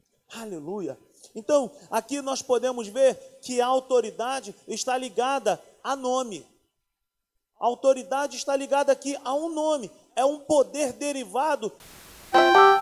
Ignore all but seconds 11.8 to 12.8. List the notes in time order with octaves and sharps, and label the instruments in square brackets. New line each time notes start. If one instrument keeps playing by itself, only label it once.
[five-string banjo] C4 C#4 E5 [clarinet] F4 [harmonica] G5
[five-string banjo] D4 F#5 [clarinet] G4 [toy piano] A5 D6 E6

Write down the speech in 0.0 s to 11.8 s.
aleluia. Então, aqui nós podemos ver que a autoridade está ligada a nome. A autoridade está ligada aqui a um nome. É um poder derivado